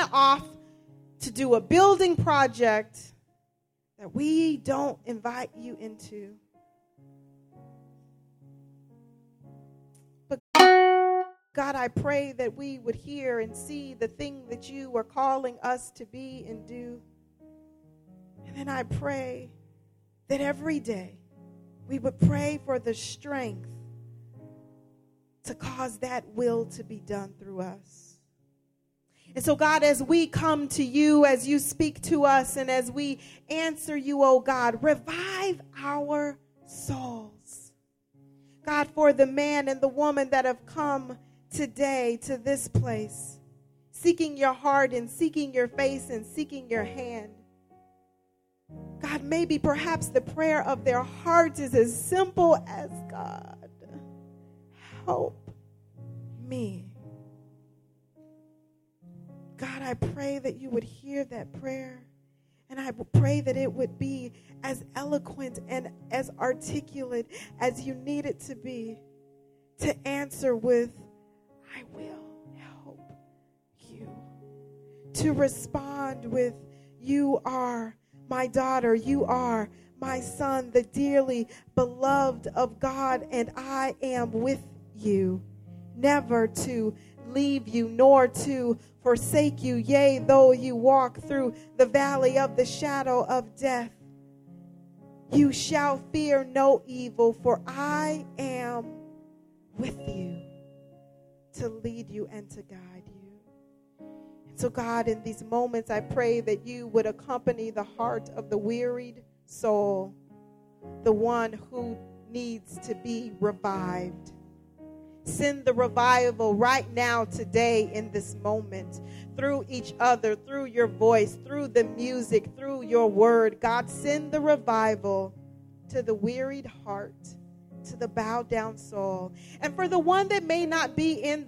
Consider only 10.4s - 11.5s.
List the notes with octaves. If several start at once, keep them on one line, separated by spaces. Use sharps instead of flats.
D#4 F#4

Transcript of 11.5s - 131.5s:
God, I pray that we would hear and see the thing that you are calling us to be and do. And then I pray that every day we would pray for the strength to cause that will to be done through us. And so, God, as we come to you, as you speak to us, and as we answer you, oh God, revive our souls. God, for the man and the woman that have come today to this place, seeking your heart and seeking your face and seeking your hand. God, maybe perhaps the prayer of their hearts is as simple as God, help me. God, I pray that you would hear that prayer. And I pray that it would be as eloquent and as articulate as you need it to be to answer with, I will help you to respond with, You are my daughter, you are my son, the dearly beloved of God, and I am with you, never to leave you nor to forsake you. Yea, though you walk through the valley of the shadow of death, you shall fear no evil, for I am with you to lead you and to guide so, God, in these moments, I pray that you would accompany the heart of the wearied soul, the one who needs to be revived. Send the revival right now, today, in this moment, through each other, through your voice, through the music, through your word. God, send the revival to the wearied heart, to the bowed down soul. And for the one that may not be in